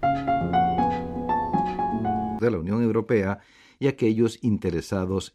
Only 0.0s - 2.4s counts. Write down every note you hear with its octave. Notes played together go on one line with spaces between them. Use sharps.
C#3 F5
F5
F2
F#5
B3 G#5
B3
A5
F#3 G#5
G#5
A2
F#5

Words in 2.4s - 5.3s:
de la Unión Europea y aquellos interesados